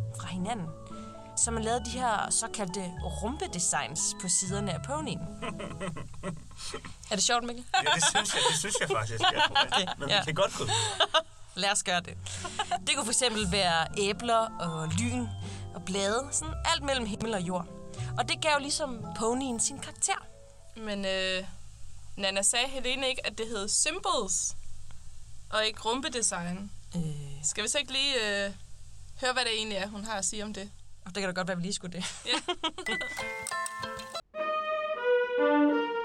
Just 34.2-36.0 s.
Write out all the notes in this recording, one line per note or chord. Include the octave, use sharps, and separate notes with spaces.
D#5
B4
D4
A#4